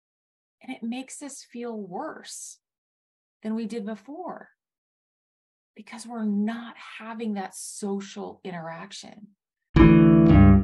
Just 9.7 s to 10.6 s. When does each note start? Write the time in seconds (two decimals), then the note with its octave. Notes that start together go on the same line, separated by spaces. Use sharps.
9.76 D2 E3
10.28 C#2 G2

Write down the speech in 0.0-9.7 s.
And it makes us feel worse than we did before because we're not having that social interaction.